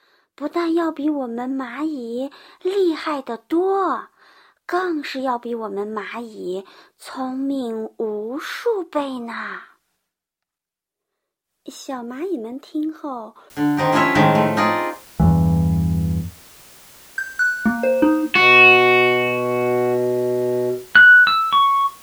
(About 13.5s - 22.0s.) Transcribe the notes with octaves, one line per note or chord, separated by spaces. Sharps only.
D3
D#3 C4 D#4 G4
F3 C#4 E4 F4 C#5 E5
A2 D#3 F3 G#3 C5
A3
C4 D#4 F4 G#4 D5
E2 G2 E3
G6
F#6
A#3
C5
D#4
B2 F#4
F#6
E6
C#6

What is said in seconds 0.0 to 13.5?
不但要比我们蚂蚁厉害得多，更是要比我们蚂蚁聪明无数倍呢。小蚂蚁们听后，